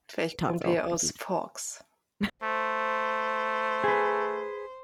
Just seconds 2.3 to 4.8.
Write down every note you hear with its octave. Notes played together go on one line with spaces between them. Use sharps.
A3 C5
G#4 B4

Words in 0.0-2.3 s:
Vielleicht Tat's kommt er aus. Forks.